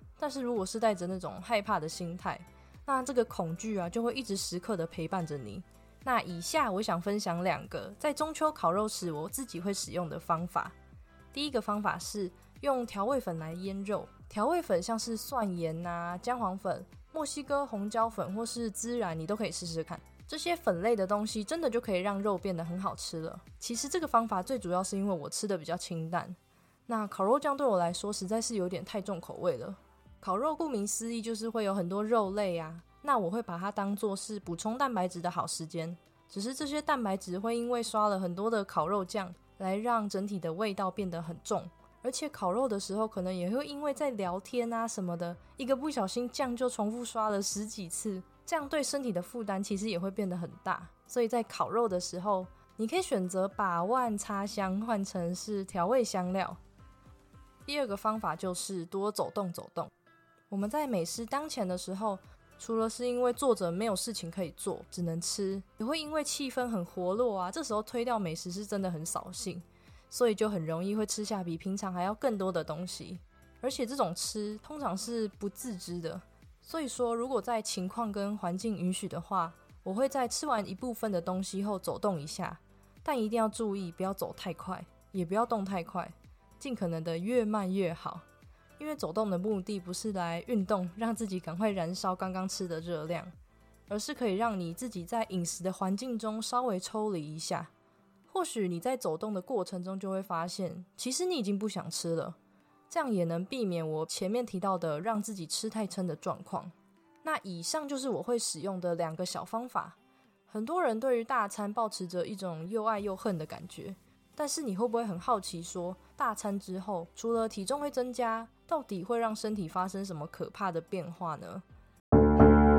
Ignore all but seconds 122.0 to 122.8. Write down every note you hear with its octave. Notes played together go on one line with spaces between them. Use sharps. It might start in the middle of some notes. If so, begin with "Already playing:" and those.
D2
D2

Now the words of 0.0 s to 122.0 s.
但是如果是带着那种害怕的心态，那这个恐惧啊就会一直时刻的陪伴着你。那以下我想分享两个在中秋烤肉时我自己会使用的方法。第一个方法是用调味粉来腌肉，调味粉像是蒜盐呐、姜黄粉、墨西哥红椒粉或是孜然，你都可以试试看。这些粉类的东西真的就可以让肉变得很好吃了。其实这个方法最主要是因为我吃的比较清淡，那烤肉酱对我来说实在是有点太重口味了。烤肉顾名思义就是会有很多肉类啊。那我会把它当做是补充蛋白质的好时间，只是这些蛋白质会因为刷了很多的烤肉酱，来让整体的味道变得很重，而且烤肉的时候可能也会因为在聊天啊什么的，一个不小心酱就重复刷了十几次，这样对身体的负担其实也会变得很大。所以在烤肉的时候，你可以选择把万擦香换成是调味香料。第二个方法就是多走动走动。我们在美食当前的时候。除了是因为坐着没有事情可以做，只能吃，也会因为气氛很活络啊，这时候推掉美食是真的很扫兴，所以就很容易会吃下比平常还要更多的东西，而且这种吃通常是不自知的。所以说，如果在情况跟环境允许的话，我会在吃完一部分的东西后走动一下，但一定要注意，不要走太快，也不要动太快，尽可能的越慢越好。因为走动的目的不是来运动，让自己赶快燃烧刚刚吃的热量，而是可以让你自己在饮食的环境中稍微抽离一下。或许你在走动的过程中就会发现，其实你已经不想吃了，这样也能避免我前面提到的让自己吃太撑的状况。那以上就是我会使用的两个小方法。很多人对于大餐保持着一种又爱又恨的感觉，但是你会不会很好奇，说大餐之后除了体重会增加？到底会让身体发生什么可怕的变化呢？